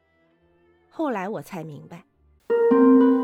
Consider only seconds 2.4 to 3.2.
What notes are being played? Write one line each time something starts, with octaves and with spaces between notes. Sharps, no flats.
A#4
C4
B4